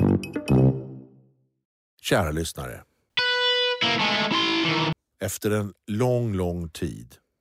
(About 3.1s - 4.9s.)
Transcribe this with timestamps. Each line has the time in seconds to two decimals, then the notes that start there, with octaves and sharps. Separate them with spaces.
3.19 B4
3.82 A#3 E4
3.99 G#3 A3
4.32 E4 C6
4.65 D#3 E3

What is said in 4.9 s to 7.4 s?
Efter en lång, lång tid